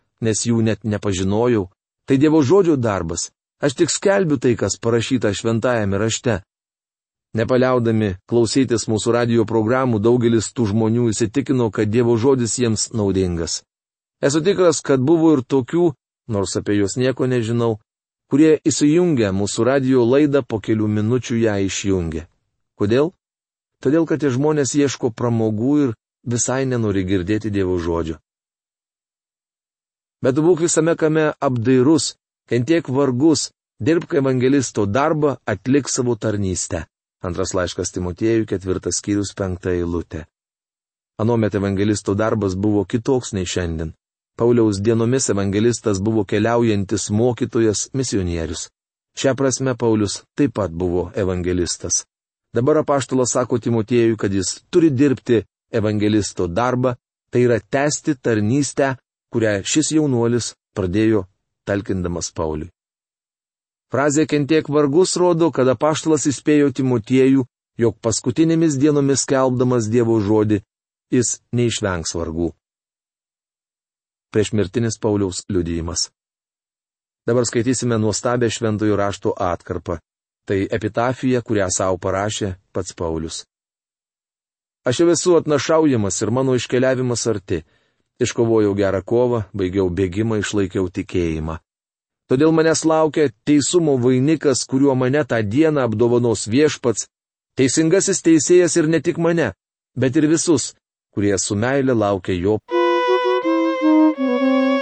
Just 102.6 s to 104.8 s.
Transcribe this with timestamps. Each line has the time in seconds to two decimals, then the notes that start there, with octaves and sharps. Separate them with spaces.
102.71 F4 B4
103.07 F#4
103.24 F#4
103.44 E4 C5
103.82 D#4
104.18 C4 C#5
104.28 B3
104.39 C4